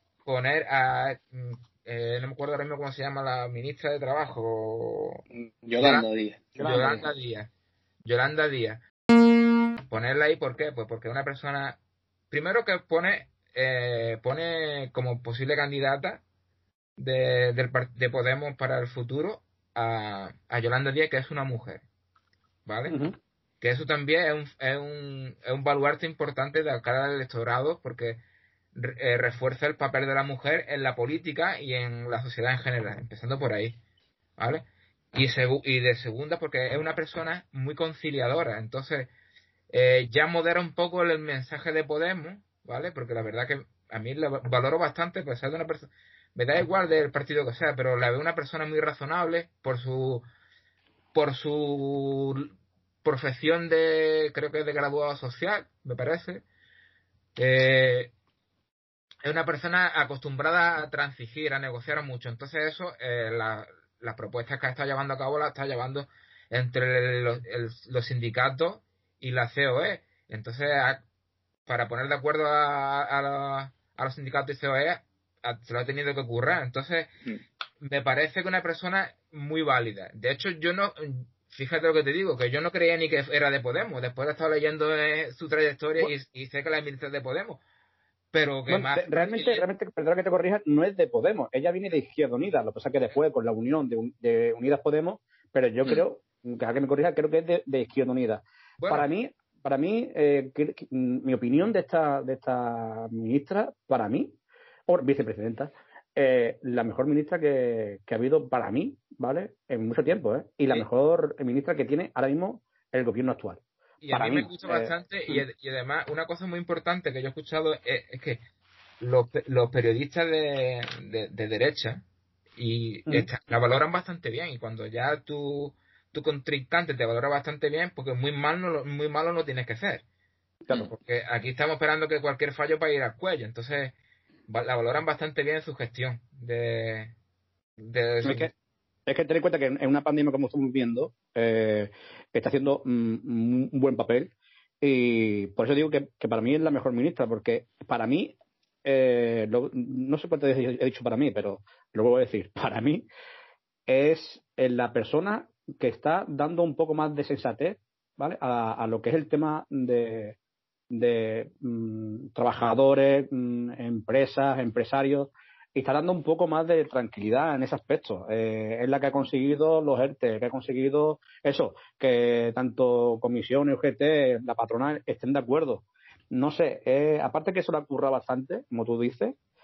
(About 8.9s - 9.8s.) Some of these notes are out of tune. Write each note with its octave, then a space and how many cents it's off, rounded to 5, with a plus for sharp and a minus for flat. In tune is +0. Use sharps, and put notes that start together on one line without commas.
A#3 -5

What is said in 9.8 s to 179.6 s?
Ponerla ahí ¿por qué? pues porque una persona primero que pone eh, pone como posible candidata de, de Podemos para el futuro a, a, Yolanda Díaz que es una mujer ¿vale? que eso también es un, es un, es un baluarte importante de cara del electorado porque eh, refuerza el papel de la mujer en la política y en la sociedad en general, empezando por ahí, ¿vale? Y, y de segunda porque es una persona muy conciliadora, entonces eh, ya modera un poco el mensaje de Podemos, ¿vale? Porque la verdad que a mí la valoro bastante, pues de una persona, me da igual del partido que sea, pero la veo una persona muy razonable por su, por su profesión de, creo que de graduado social, me parece, eh, es una persona acostumbrada a transigir, a negociar mucho. Entonces eso, eh, las propuestas que está llevando a cabo las está llevando entre los, sindicatos y la COE. Entonces, para poner de acuerdo a, los sindicatos y COE, se lo ha tenido que currar. Entonces, mm. me parece que una persona muy válida. De hecho, yo no, fíjate lo que te digo, que yo no creía ni que era de Podemos. Después he estado leyendo eh, su trayectoria y, y, sé que la ministra de Podemos pero que más... Realmente, realmente, perdona que te corrija, no es de Podemos. Ella viene de Izquierda Unida. Lo que pasa es que después, con la unión de, Unidas Podemos, pero yo mm. creo, que que me corrija, creo que es de, Izquierda Unida. Para mí, para mí eh, mi opinión de esta, de esta ministra, para mí, o vicepresidenta, eh, la mejor ministra que, ha habido para mí, ¿vale? En mucho tiempo, ¿eh? Y la mejor ministra que tiene ahora mismo el gobierno actual. Y a mí, me gusta bastante, y, y, además, una cosa muy importante que yo he escuchado es, que los, los periodistas de, de, derecha y la valoran bastante bien. Y cuando ya tu, tu contrincante te valora bastante bien, porque muy, mal no, muy malo no tienes que ser. Claro. Porque aquí estamos esperando que cualquier fallo para ir al cuello. Entonces, la valoran bastante bien en su gestión de, de, es que ten en cuenta que en una pandemia como estamos viendo, eh, está haciendo mm, un buen papel. Y por eso digo que, para mí es la mejor ministra, porque para mí, eh, no sé cuántas veces he dicho para mí, pero lo voy a decir, para mí es la persona que está dando un poco más de sensatez ¿vale? a, lo que es el tema de, de mm, trabajadores, mm, empresas, empresarios, y está dando un poco más de tranquilidad en ese aspecto. Eh, es la que ha conseguido los ERTE, que ha conseguido eso, que tanto comisión y UGT, la patronal, estén de acuerdo. No sé, eh, aparte que eso le ocurra bastante, como tú dices,